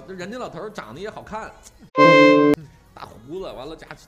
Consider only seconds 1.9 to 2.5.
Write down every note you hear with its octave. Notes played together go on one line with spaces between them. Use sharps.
D3 C5
E3
D3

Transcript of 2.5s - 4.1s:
大胡子，完了加